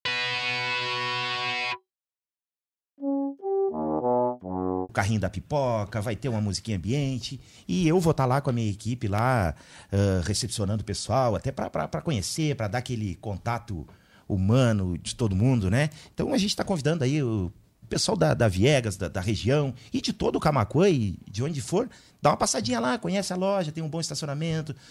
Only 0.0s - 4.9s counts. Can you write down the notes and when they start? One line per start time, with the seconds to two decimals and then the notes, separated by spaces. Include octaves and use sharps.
0.06 F#4 B4
3.01 C#4
3.42 G4
3.71 D#2
4.01 B2
4.44 F#2